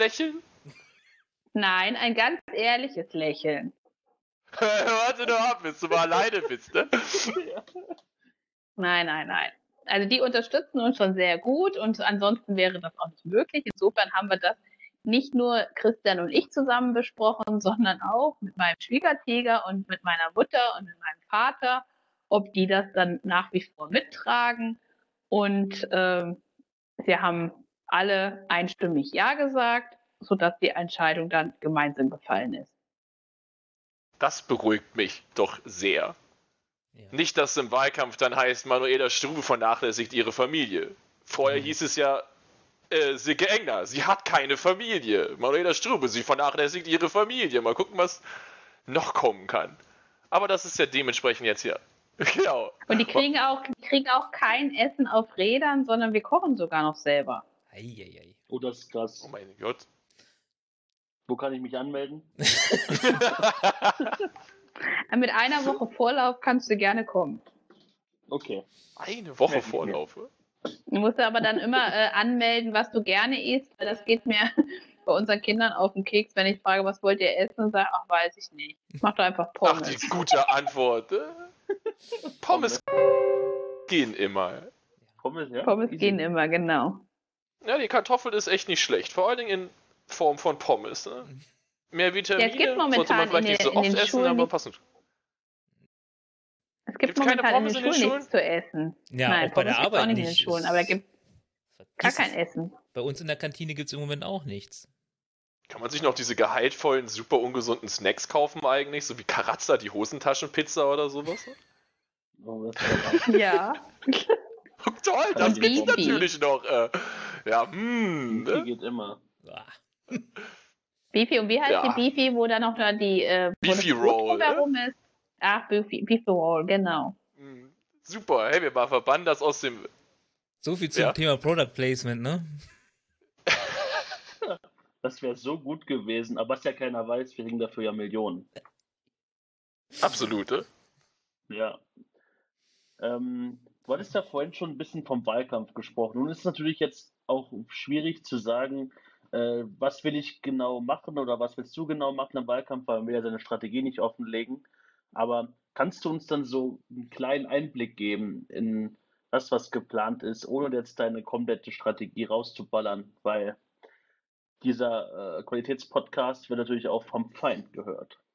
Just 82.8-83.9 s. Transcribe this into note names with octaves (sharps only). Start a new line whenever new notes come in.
G4 C5 C#5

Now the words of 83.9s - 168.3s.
gehen immer. Pommes, ja? Pommes Easy. gehen immer, genau. Ja, die Kartoffel ist echt nicht schlecht. Vor allen Dingen in Form von Pommes. Ne? Mehr Vitamine Ja, es gibt momentan man vielleicht in nicht den- so in oft den essen, Schulen aber passend. Es gibt Gibt's keine momentan in Pommes den in den Schulen nichts zu essen. Ja, Nein, auch bei der Arbeit auch nicht in den. Schulen, aber da gibt gar kein es. Essen. Bei uns in der Kantine gibt es im Moment auch nichts. Kann man sich noch diese gehaltvollen, super ungesunden Snacks kaufen eigentlich? So wie Karazza, die Hosentaschenpizza oder sowas? Oh, Ja. Toll, das gibt's natürlich noch. Äh, ja, hm. Die Ne? geht immer. Beefy, und wie heißt Ja. die Beefy, wo da noch da die äh, Beefy Roll, ne? drumherum ist? Ach, Beefy, Beefy Roll, genau. Hm. Super, hey, wir mal verbannen das aus dem. so viel zum Ja. Thema Product Placement, ne? Das wäre so gut gewesen, aber was ja keiner weiß, wir kriegen dafür ja Millionen. Absolute. Ja. Ähm, du hattest ja vorhin schon ein bisschen vom Wahlkampf gesprochen. Nun ist es natürlich jetzt auch schwierig zu sagen, äh, was will ich genau machen oder was willst du genau machen im Wahlkampf, weil man will ja seine Strategie nicht offenlegen. Aber kannst du uns dann so einen kleinen Einblick geben in das, was geplant ist, ohne jetzt deine komplette Strategie rauszuballern? Weil dieser äh, Qualitätspodcast wird natürlich auch vom Feind gehört.